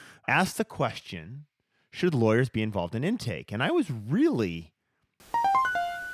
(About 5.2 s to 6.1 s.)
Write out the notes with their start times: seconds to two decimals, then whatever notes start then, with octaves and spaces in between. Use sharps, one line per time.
5.34 A#5
5.44 G5
5.55 C6
5.65 F#6
5.75 F5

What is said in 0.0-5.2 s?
asked the question Should lawyers be involved in intake? And I was really,